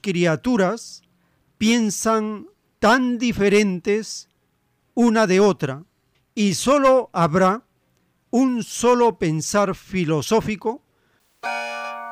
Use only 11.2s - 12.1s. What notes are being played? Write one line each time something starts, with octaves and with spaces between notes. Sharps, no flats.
A#3 D5 F#5 G#5